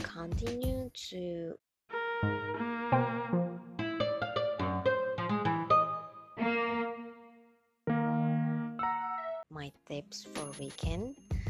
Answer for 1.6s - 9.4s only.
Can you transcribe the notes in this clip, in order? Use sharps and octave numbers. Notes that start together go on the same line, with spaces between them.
A#4
G#2
A#3
B2 C5 G5
F3
E4
D5
F5
D5
F#2
C5
F3
G#3
E3
D#5
A#3
D#3 A#3 A#4
F#5 A#5 E6
E5